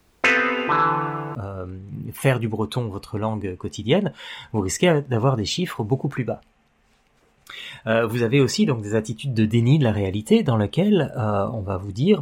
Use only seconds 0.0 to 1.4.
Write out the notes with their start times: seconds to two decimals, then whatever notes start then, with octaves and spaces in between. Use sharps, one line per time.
0.24 B3 C4 G4 A4 B4 F5
0.69 D3 E3